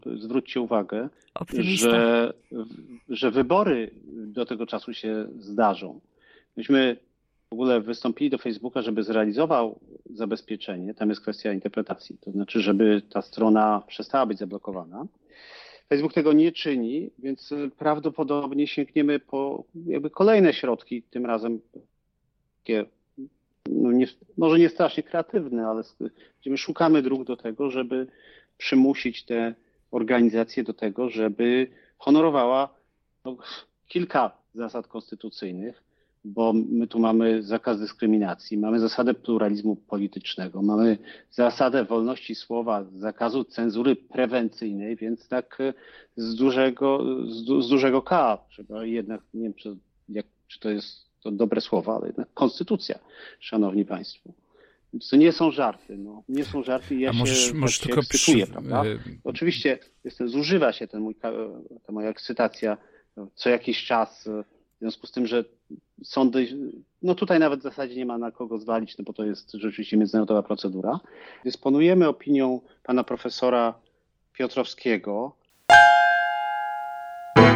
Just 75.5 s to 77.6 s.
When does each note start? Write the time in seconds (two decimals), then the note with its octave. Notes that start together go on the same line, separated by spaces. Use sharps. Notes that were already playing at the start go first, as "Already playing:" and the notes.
75.70 F5 G#5 G6
77.36 D2 A2 B3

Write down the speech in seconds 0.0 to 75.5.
zwróćcie uwagę, że, że wybory do tego czasu się zdarzą. Myśmy w ogóle wystąpili do Facebooka, żeby zrealizował zabezpieczenie. Tam jest kwestia interpretacji. To znaczy, żeby ta strona przestała być zablokowana. Facebook tego nie czyni, więc prawdopodobnie sięgniemy po jakby kolejne środki, tym razem takie, no nie, może nie strasznie kreatywne, ale gdzie my szukamy dróg do tego, żeby przymusić te organizacje do tego, żeby honorowała no, kilka zasad konstytucyjnych, bo my tu mamy zakaz dyskryminacji, mamy zasadę pluralizmu politycznego, mamy zasadę wolności słowa, zakazu cenzury prewencyjnej, więc tak e, z dużego, z, dużego K, trzeba jednak, nie wiem, czy, jak, czy to jest to dobre słowa, ale jednak konstytucja, szanowni państwo. To nie są żarty, no. Nie są żarty i ja A możesz, się, możesz tylko się ekscytuję, przy... prawda? e, Oczywiście jest, zużywa się ten mój, ta moja ekscytacja co jakiś czas, e, w związku z tym, że sądy, no tutaj nawet w zasadzie nie ma na kogo zwalić, no bo to jest rzeczywiście międzynarodowa procedura. Dysponujemy opinią pana profesora Piotrowskiego,